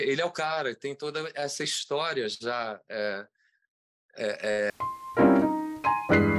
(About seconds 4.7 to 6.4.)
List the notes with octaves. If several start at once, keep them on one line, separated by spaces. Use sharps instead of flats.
C6
G3 C4 C#4 E4 F4 A#4
D#4
G#5 A#5 C6 D#7
E2 G2 G#3 F#6 B6 C7